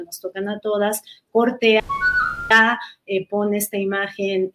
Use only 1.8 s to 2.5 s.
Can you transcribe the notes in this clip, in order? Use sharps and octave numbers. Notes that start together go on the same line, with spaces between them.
C#6
F#6
F#6
D#6
F6